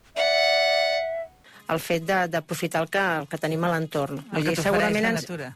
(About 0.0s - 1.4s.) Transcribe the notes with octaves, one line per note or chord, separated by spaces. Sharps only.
D5 E5 F#5